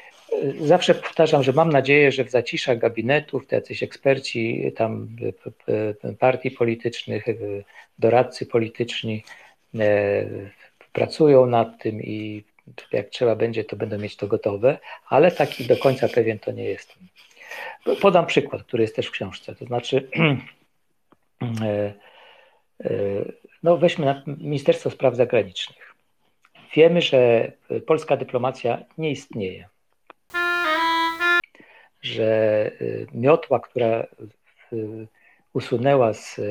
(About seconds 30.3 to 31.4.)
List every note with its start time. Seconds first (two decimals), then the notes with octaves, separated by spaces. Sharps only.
30.35 F4
30.65 D#4
30.77 E4
31.20 F4